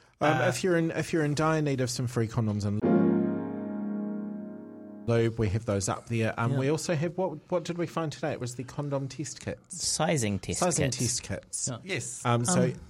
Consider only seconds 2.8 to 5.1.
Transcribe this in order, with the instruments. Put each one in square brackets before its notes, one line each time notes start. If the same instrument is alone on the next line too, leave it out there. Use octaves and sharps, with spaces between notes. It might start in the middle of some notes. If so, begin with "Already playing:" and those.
[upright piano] G#2 F3 A#3 C#4 F4